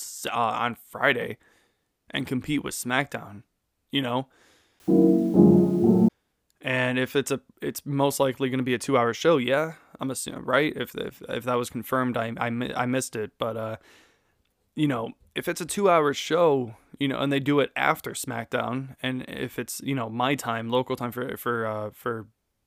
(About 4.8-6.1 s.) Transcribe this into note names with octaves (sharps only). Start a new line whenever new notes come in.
D#3 F#3 A#3 C#4 E4
F#2 D3 F3 G#3
A#2 F#3 A3